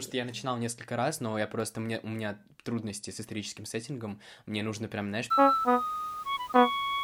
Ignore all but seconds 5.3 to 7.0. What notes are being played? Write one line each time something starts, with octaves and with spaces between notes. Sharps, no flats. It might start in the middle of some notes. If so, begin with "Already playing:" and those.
Already playing: E6
C#4
B3 D#6
C#6
B5
D#6
B3 C#6